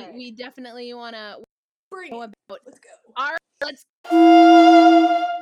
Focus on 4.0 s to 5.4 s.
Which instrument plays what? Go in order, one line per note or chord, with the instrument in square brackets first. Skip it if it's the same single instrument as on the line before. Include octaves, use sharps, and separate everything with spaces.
[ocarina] E4 [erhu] F5